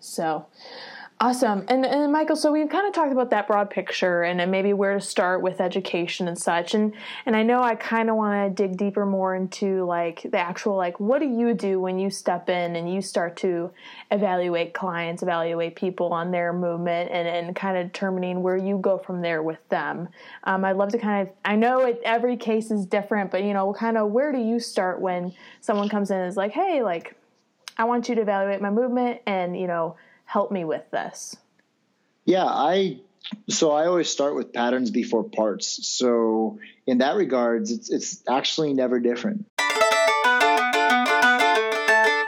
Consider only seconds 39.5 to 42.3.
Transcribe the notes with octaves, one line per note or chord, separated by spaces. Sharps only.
D4 B5
F5
A4
E5
D4 E5
A4 D5
B3 B4
D4 F4 A4
B3
D4 F4 A4
B3
D4 F4 A4
B3 B4
D4 F4 A4
A3
D4 A4
A3 A5
D4 A4